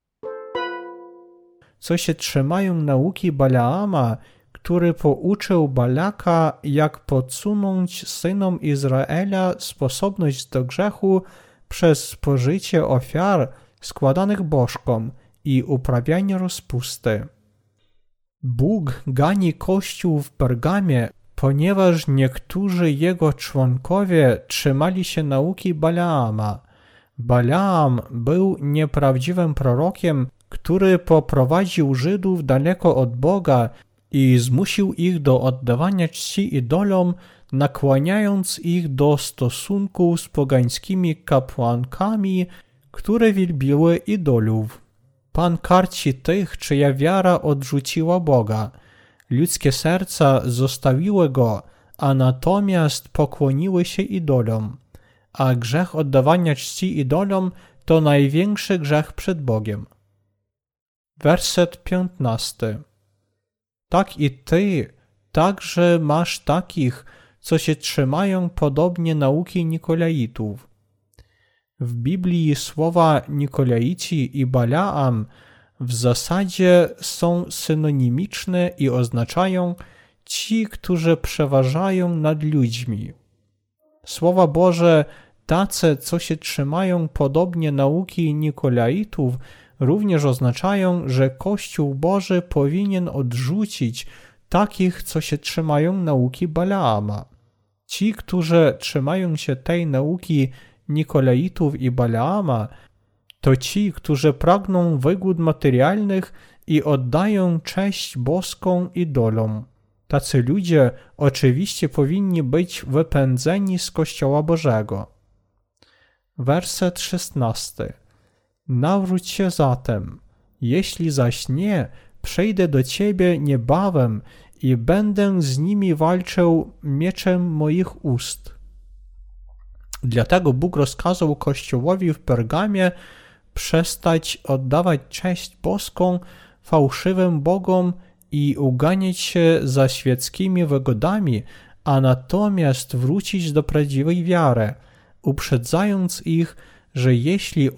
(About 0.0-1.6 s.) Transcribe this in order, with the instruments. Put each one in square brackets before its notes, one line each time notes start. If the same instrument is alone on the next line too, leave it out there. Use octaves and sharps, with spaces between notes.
[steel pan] A4 C5
F4 B4 B5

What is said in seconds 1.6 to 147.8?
co się trzymają nauki Balaama, który pouczył Balaka, jak podsunąć synom Izraela sposobność do grzechu przez spożycie ofiar składanych bożkom i uprawianie rozpusty. Bóg gani Kościół w Pergamie, ponieważ niektórzy jego członkowie trzymali się nauki Balaama. Balaam był nieprawdziwym prorokiem, który poprowadził Żydów daleko od Boga i zmusił ich do oddawania czci idolom, nakłaniając ich do stosunku z pogańskimi kapłankami, które wielbiły idolów. Pan karci tych, czyja wiara odrzuciła Boga. Ludzkie serca zostawiły Go, a natomiast pokłoniły się idolom. A grzech oddawania czci idolom to największy grzech przed Bogiem. Werset 15. Tak i ty także masz takich, co się trzymają podobnie nauki Nikolaitów. W Biblii słowa Nikolaici i Balaam w zasadzie są synonimiczne i oznaczają ci, którzy przeważają nad ludźmi. Słowa Boże, tace, co się trzymają podobnie nauki Nikolaitów, również oznaczają, że Kościół Boży powinien odrzucić takich, co się trzymają nauki Balaama. Ci, którzy trzymają się tej nauki Nikolaitów i Balaama, to ci, którzy pragną wygód materialnych i oddają cześć boską idolom. Tacy ludzie oczywiście powinni być wypędzeni z Kościoła Bożego. Werset 16. Nawróć się zatem, jeśli zaś nie, przejdę do ciebie niebawem i będę z nimi walczył mieczem moich ust. Dlatego Bóg rozkazał Kościołowi w Pergamie przestać oddawać cześć boską fałszywym bogom i uganiać się za świeckimi wygodami, a natomiast wrócić do prawdziwej wiary, uprzedzając ich, że jeśli